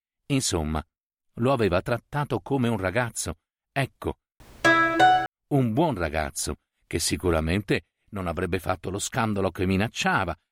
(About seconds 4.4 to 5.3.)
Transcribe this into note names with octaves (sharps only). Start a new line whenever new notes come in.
E4
F#5